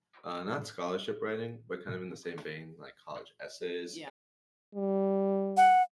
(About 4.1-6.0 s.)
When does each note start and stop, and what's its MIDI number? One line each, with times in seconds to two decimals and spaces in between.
4.75 5.78 55
5.57 5.82 78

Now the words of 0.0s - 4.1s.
Uh, not scholarship writing, but kind of in the same vein, like college essays Yeah.